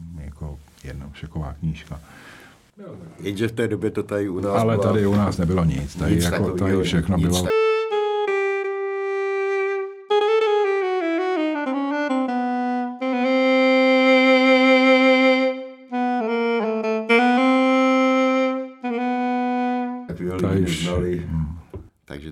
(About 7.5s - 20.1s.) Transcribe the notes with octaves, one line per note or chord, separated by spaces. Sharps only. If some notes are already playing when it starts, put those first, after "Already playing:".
Already playing: A4
G#4
G4
G4
G#4
G#4
A4
A4
G#4
G4
F#4
E4
F#4
D#4
D4
C4
C#4
D4
C4
B3
C4
B3
C4
B3
A3
A#3
G#3
A3
A3
A#3
B3
C4
B3
A#3
B3